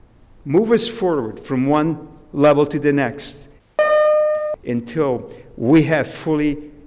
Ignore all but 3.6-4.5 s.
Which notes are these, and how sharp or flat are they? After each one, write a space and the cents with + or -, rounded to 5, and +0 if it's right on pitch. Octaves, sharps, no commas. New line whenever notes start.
D#5 -40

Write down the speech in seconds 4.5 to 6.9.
until we have fully